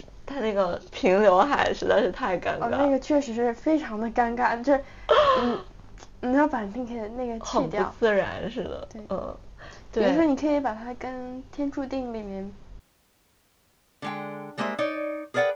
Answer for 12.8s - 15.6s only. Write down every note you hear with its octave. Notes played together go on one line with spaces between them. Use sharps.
D3 G#3 G5
G3 G#3 A#3 C5 D#5 E5
D#4 C#5 D5
G#4 A#4 B4 D5 F#5 G5